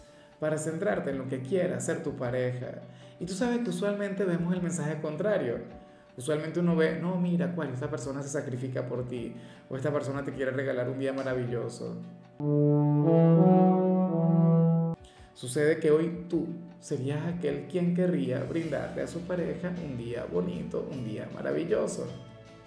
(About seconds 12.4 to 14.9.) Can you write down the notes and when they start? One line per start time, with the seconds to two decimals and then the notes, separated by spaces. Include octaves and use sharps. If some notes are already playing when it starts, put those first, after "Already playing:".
Already playing: D3
13.02 E3
13.37 F#3
13.72 F#3
14.08 E3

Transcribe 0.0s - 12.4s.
para centrarte en lo que quiere hacer tu pareja. Y tú sabes que usualmente vemos el mensaje contrario. Usualmente uno ve, no, mira, cuál, esta persona se sacrifica por ti, o esta persona te quiere regalar un día maravilloso.